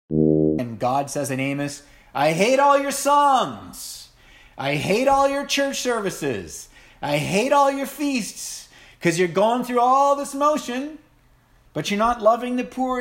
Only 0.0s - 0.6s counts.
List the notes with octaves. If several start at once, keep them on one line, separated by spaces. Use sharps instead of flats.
D#2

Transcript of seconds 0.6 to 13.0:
And God says in Amos, I hate all your songs. I hate all your church services. I hate all your feasts because you're going through all this motion, but you're not loving the poor.